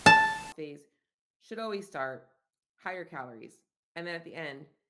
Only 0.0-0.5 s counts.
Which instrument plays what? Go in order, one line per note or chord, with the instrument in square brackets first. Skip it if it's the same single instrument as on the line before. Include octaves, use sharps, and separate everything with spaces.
[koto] A5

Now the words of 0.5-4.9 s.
phase should always start higher calories. And then at the end,